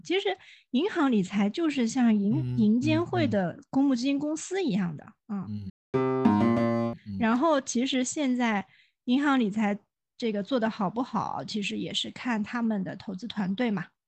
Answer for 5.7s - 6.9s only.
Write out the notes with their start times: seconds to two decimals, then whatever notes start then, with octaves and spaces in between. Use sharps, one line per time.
5.94 C3
6.25 G#2
6.40 A#2
6.56 A#2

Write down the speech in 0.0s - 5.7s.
其实银行理财就是像银银监会的公募基金公司一样的啊。